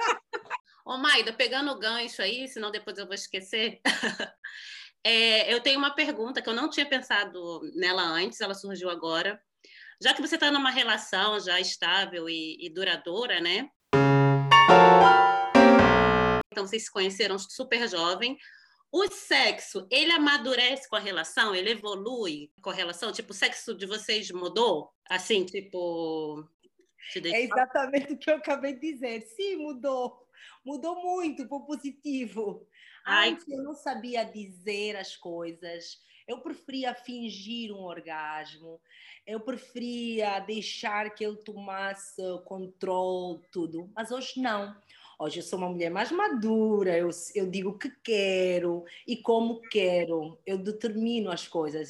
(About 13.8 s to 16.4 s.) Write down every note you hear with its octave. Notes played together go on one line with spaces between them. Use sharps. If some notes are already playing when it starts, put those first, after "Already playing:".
C#3
A#5 C#6 A6 C#7 F7
F3 F4 F#4 A4 A#4 C#5
G5 B5 F6
A#3 C4 C#4 G4 A#4
B1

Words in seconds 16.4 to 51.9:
Então vocês se conheceram super jovem. o sexo, ele amadurece com a relação, ele evolui com a relação? Tipo, o sexo de vocês mudou? Assim, tipo. É exatamente o que eu acabei de dizer. Sim, mudou. Mudou muito para o positivo. Ai. Antes eu não sabia dizer as coisas. Eu preferia fingir um orgasmo. Eu preferia deixar que ele tomasse controle, tudo. Mas hoje não. Hoje eu sou uma mulher mais madura, eu, eu digo o que quero e como quero, eu determino as coisas.